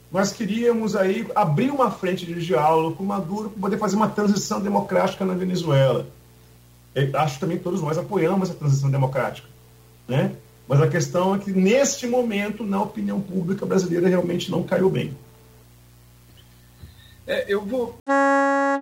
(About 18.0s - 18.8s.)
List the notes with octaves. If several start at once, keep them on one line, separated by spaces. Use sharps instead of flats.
C#4